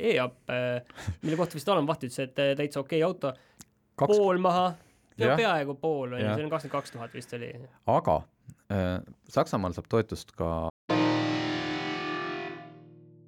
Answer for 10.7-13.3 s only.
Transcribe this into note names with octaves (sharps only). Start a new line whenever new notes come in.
A#2 D#3 F3 F4 G4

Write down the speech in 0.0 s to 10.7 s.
e-up, mille kohta vist Alan Vaht ütles, et täitsa okei okay auto, pool maha, peaaegu pool, on ju, see on kakskümmend kaks tuhat vist oli. aga Äh, Saksamaal saab toetust ka